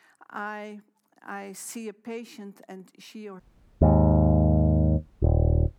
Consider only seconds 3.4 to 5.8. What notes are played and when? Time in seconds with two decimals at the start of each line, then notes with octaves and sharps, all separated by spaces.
3.81 D#2 G#2
5.22 D#1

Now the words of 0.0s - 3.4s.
I, I see a patient and she or